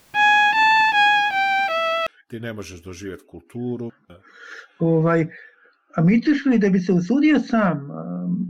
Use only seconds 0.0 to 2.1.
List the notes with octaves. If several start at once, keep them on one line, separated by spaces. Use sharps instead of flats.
G#5
A5
G#5
G5
E5